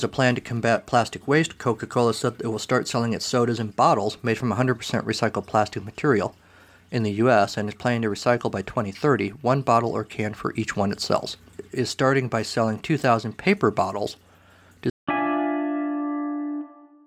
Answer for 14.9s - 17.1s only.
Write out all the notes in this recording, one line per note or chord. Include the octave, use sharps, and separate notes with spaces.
D4 F4 E5 G#5